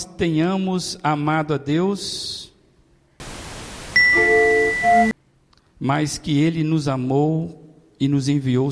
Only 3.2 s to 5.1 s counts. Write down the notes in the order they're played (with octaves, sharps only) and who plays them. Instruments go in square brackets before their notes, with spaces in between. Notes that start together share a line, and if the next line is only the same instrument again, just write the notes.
[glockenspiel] B6
[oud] D4 F4 A4
[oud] A3 [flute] F5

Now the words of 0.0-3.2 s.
tenhamos amado a Deus,